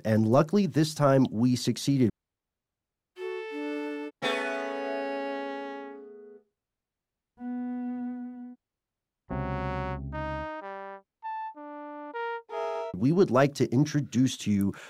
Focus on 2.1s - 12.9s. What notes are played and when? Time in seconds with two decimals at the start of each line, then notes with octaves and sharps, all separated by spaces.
3.17 F#4 A4
3.52 D4
4.22 A3 B3 C#4 G#4
7.38 B3
9.31 C#2 C3 F#3
10.13 D#4
10.62 G3
11.24 A5
11.57 D4
12.14 A#4
12.51 G#4 A#4 E5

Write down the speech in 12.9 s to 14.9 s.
We would like to introduce to you